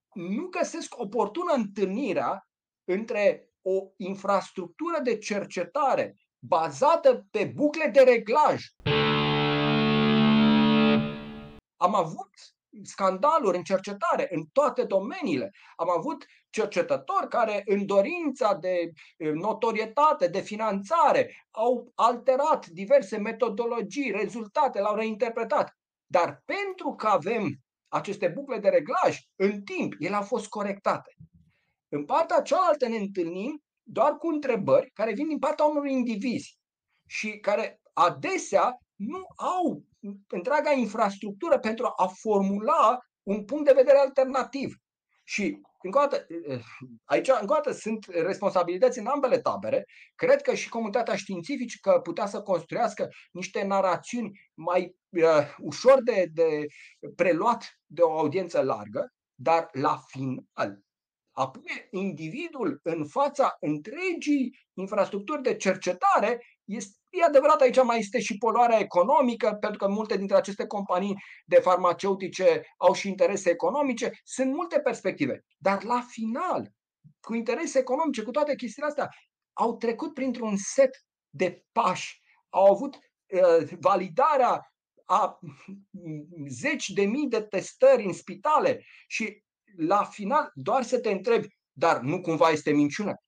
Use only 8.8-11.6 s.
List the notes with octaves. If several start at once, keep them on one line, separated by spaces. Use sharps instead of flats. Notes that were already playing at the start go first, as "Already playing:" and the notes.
D3 A3